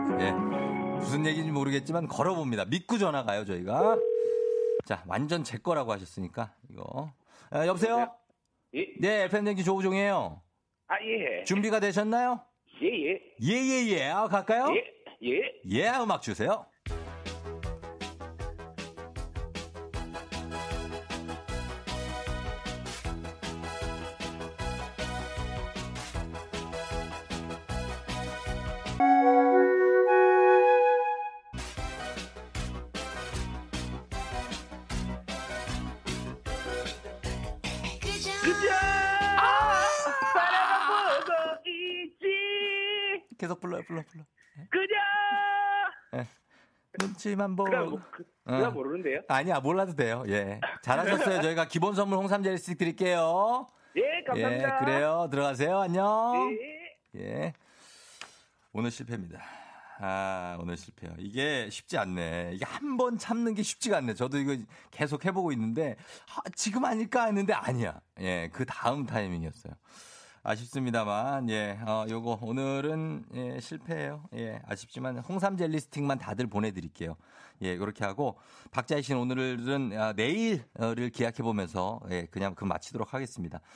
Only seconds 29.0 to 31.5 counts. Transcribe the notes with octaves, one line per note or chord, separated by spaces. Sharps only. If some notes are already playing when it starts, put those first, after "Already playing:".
Already playing: C#4 F#5
B4
F#4
B4
F#4 G#5
B4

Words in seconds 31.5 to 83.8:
불러, 불러. 그저. 예. 눈치만 보고. 그럼, 그, 그럼 모르는데요? 아니야, 몰라도 돼요. 예. 잘하셨어요. 저희가 기본 선물 홍삼 젤리 스틱 드릴게요. 예, 감사합니다. 예, 그래요. 들어가세요. 안녕. 예. 예. 오늘 실패입니다. 아, 오늘 실패요. 이게 쉽지 않네. 이게 한 번 참는 게 쉽지가 않네. 저도 이거 계속 해보고 있는데, 아, 지금 아닐까 했는데 아니야. 예, 그 다음 타이밍이었어요. 아쉽습니다만, 예, 어, 요거, 오늘은, 예, 실패예요 예, 아쉽지만, 홍삼 젤리 스틱만 다들 보내드릴게요. 예, 그렇게 하고, 박자희 씨는 오늘은, 아, 내일을 기약해 보면서, 예, 그냥 그 마치도록 하겠습니다.